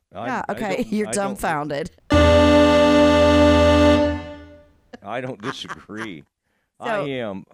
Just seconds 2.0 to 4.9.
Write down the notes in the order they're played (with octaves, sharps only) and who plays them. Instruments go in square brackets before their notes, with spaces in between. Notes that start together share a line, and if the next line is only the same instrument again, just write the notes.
[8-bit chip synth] E2 D4 D5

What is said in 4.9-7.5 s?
I don't disagree. I am.